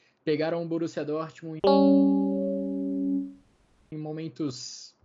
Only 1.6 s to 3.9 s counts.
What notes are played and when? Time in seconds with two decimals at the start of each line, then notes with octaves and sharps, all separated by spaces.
1.64 G3 C#4